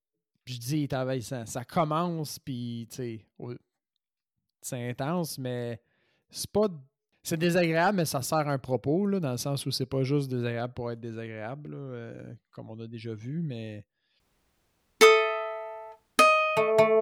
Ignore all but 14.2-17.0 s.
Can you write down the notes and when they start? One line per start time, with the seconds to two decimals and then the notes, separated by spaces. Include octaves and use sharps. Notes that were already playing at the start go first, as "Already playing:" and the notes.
15.01 A4 E5 D#6
16.19 D#5
16.57 A3
16.78 A3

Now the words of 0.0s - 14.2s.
je dis, il est envahissant. Ça commence, puis, tu sais, c'est intense, mais c'est pas. C'est désagréable, mais ça sert un propos, là, dans le sens où c'est pas juste désagréable pour être désagréable, euh, comme on a déjà vu, mais